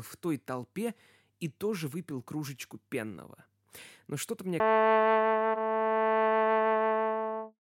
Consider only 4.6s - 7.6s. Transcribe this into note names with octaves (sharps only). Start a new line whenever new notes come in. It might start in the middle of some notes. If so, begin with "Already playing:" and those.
Already playing: A3
A3